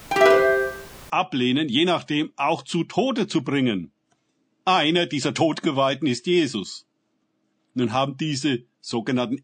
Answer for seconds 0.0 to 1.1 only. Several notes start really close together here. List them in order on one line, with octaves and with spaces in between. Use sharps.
G5 G4 E5 B4 C5